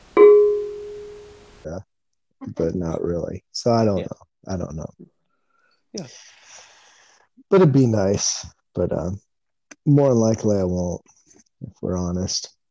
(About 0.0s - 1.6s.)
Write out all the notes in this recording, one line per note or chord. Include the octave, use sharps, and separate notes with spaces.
F#4 G#4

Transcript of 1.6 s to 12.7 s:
of, but not really. So I don't Yeah. know. I don't know. Yeah. But it'd be nice. But um, more likely I won't, if we're honest.